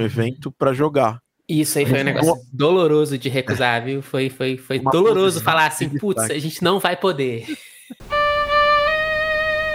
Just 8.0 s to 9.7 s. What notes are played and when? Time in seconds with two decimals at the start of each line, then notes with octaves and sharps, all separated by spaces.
8.11 D5
8.49 D5
8.87 D#5